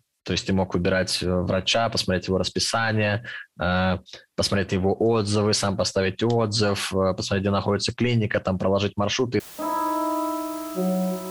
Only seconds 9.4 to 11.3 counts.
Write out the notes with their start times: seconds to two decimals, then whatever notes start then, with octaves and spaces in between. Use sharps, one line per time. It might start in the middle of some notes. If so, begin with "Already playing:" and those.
9.59 D#4 E4
10.76 F#3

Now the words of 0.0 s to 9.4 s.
то есть ты мог выбирать э, врача, посмотреть его расписание, э, посмотреть его отзывы, сам поставить отзыв, э, посмотреть, где находится клиника, там проложить маршруты и